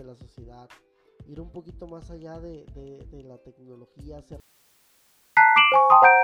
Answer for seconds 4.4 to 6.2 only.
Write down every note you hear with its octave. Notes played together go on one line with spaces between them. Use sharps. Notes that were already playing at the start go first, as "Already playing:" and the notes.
A5 A#5 F#6 B6 C7
D6 C7 D7 E7 F#7
C5 G#5 C#6
G5 A5 C6 D#6
C5 F#5 A#5 G6 D7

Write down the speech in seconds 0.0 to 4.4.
la sociedad ir un poquito más allá de, de, la tecnología hacer